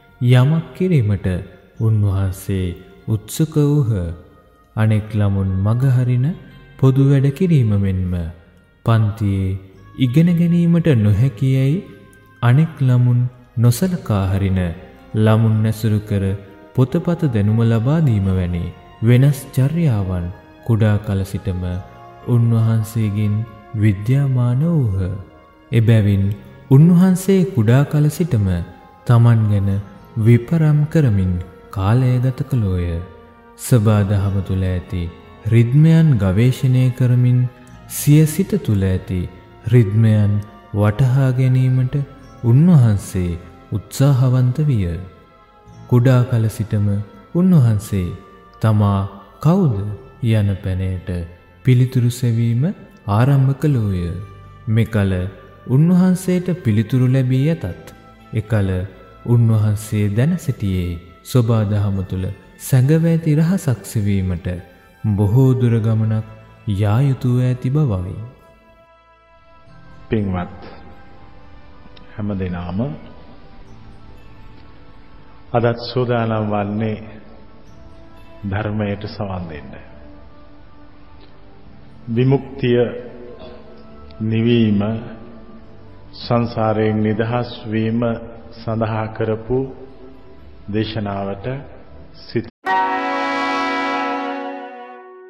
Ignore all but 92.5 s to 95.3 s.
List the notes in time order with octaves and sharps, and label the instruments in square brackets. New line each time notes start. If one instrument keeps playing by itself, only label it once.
[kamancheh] B3 [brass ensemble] C#4 [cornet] E4 [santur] F#4 A#5